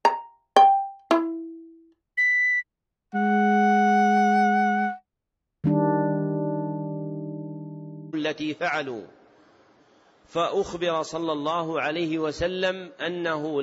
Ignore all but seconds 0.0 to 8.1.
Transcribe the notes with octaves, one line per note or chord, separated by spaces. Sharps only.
A#5
G5
E4
B6
G#3 F#5
D#3 G3 D4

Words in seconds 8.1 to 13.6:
التي فعلوا. فأخبر صلى الله عليه وسلم أنه